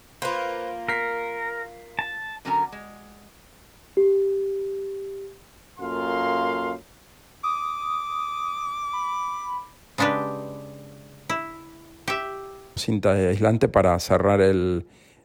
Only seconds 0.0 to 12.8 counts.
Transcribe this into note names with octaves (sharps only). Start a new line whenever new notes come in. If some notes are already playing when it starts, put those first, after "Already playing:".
A#3 F4 B4 C5
A#4 B6 C7
A5
D3 F#3 C#4 A#4 G#5 A#5
G#3
G4
F#2 A#3 F4 A4 F5 C6
D6 D#6
B5
C#3 G#3 D4 G4 B4
E4
G4 E5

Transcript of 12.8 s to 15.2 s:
cinta aislante para cerrar el,